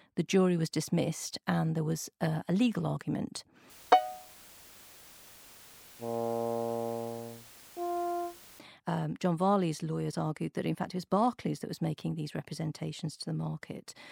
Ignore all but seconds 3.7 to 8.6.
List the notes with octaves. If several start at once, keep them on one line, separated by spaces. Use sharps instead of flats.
D#5 F#5
A#2
F4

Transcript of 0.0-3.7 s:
the jury was dismissed and there was a legal argument.